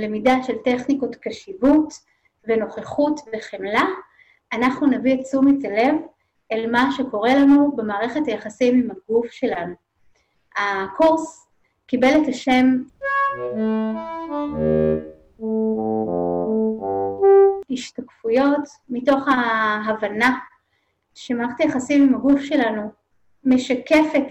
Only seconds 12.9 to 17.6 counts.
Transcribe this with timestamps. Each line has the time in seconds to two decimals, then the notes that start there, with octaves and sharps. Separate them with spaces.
13.04 C#5
13.32 B2
13.53 A3
13.93 E4
14.28 D4
14.46 D#2
15.41 A3
15.75 A2
16.05 F2
16.45 A3
16.79 G2
17.21 G4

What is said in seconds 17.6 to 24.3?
השתקפויות מתוך ההבנה שמערכת היחסים עם הגוף שלנו משקפת